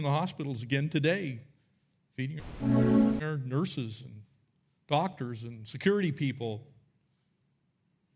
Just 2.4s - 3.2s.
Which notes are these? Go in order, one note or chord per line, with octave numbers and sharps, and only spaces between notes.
B2 A3 C#4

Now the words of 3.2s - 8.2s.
our nurses and doctors and security people